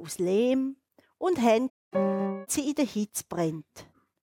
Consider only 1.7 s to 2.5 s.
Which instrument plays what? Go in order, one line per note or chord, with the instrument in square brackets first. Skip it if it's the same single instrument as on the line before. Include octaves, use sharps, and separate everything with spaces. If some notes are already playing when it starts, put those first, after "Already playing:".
[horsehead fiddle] G3 [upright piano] C#5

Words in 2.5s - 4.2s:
sie in der Hitze brennt.